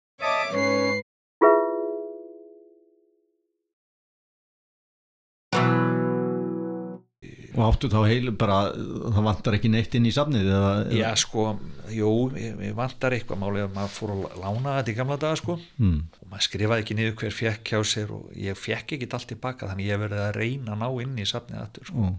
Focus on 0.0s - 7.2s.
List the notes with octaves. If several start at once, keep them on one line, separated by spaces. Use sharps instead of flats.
C#5 D#5 E5 A5 D6 D#6
G#2 C#4 B4 C#5 C7
E4 F4 G#4 B4 E5
B2 E3 F#3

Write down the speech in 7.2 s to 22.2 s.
og áttu þá heil bara það vantar ekki neitt inn í safnið eða, eða? já sko, jú, ég vantar eitthvað málið að maður fór að lána þetta í gamla daga sko mm. og maður skrifaði ekki niður hver fekk hjá sér og ég fekk ekki allt tilbaka þannig ég verði að reyna að ná inn í safnið aftur sko.